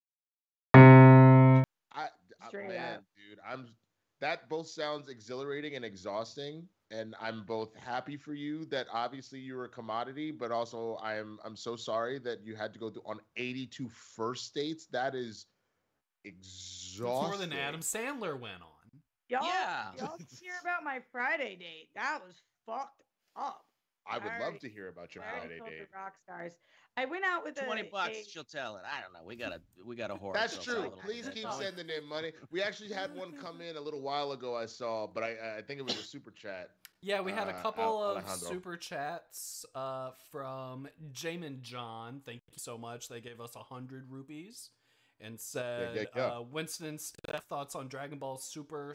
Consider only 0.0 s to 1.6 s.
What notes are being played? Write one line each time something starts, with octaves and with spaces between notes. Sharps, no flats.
C3